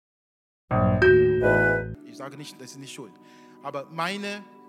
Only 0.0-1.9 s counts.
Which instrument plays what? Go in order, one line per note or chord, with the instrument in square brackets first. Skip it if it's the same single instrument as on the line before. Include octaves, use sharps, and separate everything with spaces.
[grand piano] A#1 [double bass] G2 F#3
[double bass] D#2 A2 [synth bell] F#4 [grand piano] G6
[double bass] A1 [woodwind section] E2 G#2 B4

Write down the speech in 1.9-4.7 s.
Ich sage nicht, das ist nicht schuld. Aber meine